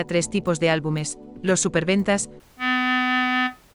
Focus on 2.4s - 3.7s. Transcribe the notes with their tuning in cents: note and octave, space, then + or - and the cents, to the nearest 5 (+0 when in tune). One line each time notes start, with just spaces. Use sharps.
B3 +40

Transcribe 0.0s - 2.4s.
tres tipos de álbumes, los superventas,